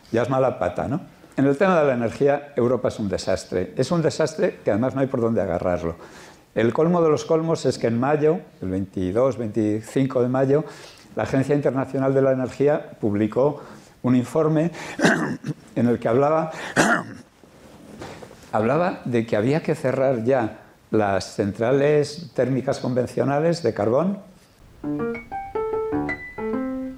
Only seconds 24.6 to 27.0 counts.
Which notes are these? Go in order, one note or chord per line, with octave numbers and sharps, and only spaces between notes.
D3
A#3
C#7
G5
A4
A4
D2
B6
A3
C4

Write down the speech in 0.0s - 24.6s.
ya es mala pata, ¿no? En el tema de la energía, Europa es un desastre. Es un desastre que además no hay por dónde agarrarlo. El colmo de los colmos es que en mayo, el 22, 25 de mayo, la Agencia Internacional de la Energía publicó un informe en el que hablaba, hablaba de que había que cerrar ya las centrales térmicas convencionales de carbón,